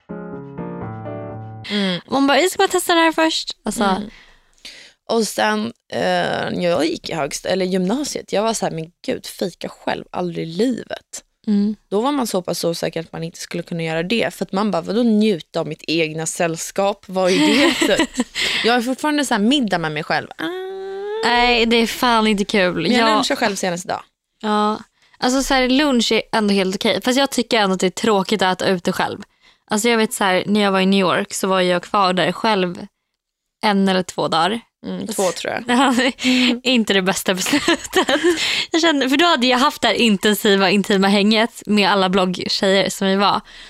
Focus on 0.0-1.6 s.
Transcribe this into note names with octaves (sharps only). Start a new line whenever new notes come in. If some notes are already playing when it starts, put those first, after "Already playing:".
F3 G#3 C#4
C#3
F3 A#3 D4
A2
F#3 A3 D4
A2